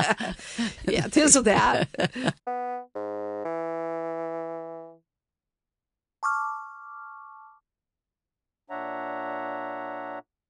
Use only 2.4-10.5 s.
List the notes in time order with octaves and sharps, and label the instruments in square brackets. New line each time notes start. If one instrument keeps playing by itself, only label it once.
[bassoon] B3
G#2
E3
[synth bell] A5 C#6 D6 F6
[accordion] A#2 D4 C#5 E5 F#5 A#5